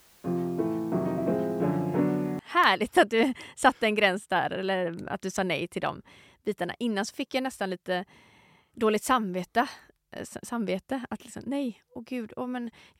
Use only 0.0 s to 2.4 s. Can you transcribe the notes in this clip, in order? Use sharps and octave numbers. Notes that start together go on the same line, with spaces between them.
F2 C3 F3 F4
A2 E3 A3
F2 C3 D#3 F#3 E4
D#4
E4
A2 F3 G#3 C4
F#2 D3 F3
D3 F#3 B3 D4